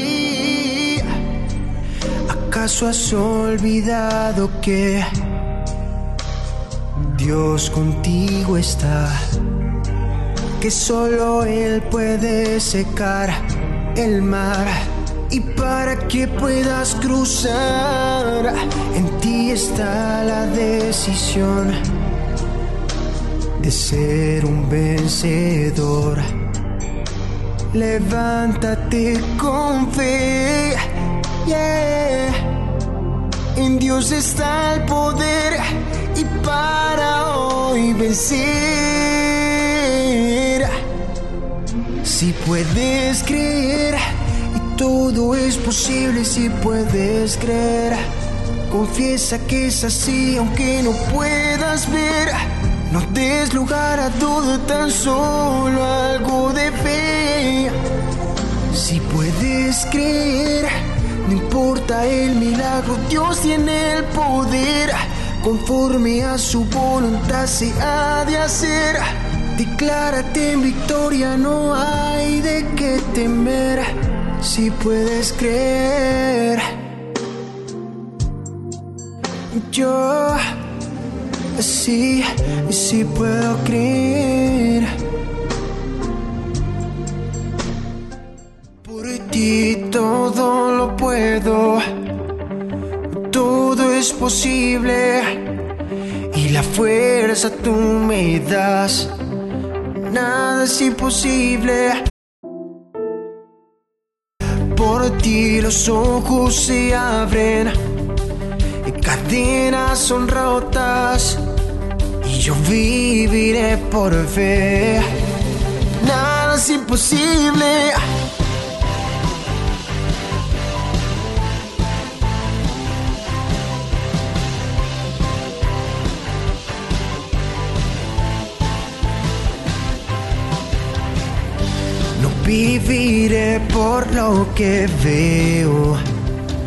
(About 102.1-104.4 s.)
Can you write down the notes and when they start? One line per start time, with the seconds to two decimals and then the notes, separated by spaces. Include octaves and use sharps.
102.43 F3 C4 E4
102.94 F3 A#3 E4 A4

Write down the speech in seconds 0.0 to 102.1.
¿Acaso has olvidado que Dios contigo está? Que solo Él puede secar el mar. Y para que puedas cruzar, en ti está la decisión de ser un vencedor. Levántate con fe, yeah. En Dios está el poder y para hoy vencer. Si puedes creer, y todo es posible si puedes creer. Confiesa que es así aunque no puedas ver. No des lugar a duda, tan solo algo de fe. Si puedes creer, no importa el milagro, Dios tiene el poder. Conforme a su voluntad se ha de hacer. Declárate en victoria, no hay de qué temer. Si puedes creer, yo sí, sí puedo creer. Ti todo lo puedo, todo es posible y la fuerza tú me das. Nada es imposible,